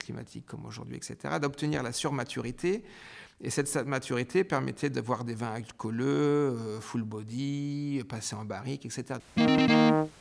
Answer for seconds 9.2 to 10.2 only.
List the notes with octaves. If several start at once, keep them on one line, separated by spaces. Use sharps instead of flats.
D#3 A#3
C4
C4
D#3 A#3